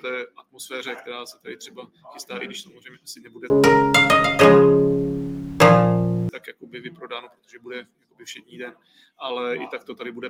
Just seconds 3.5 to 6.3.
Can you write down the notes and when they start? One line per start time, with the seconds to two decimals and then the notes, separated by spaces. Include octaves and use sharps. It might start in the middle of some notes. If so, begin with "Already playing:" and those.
Already playing: C#3 G#3
3.64 A#4
3.94 F5
4.10 D#5
4.24 F5
4.39 C#3 F3 G#3 D#5
5.60 A#2 F3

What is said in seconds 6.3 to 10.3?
tak jakoby vyprodáno, protože bude jakoby všední den, ale i tak to tady bude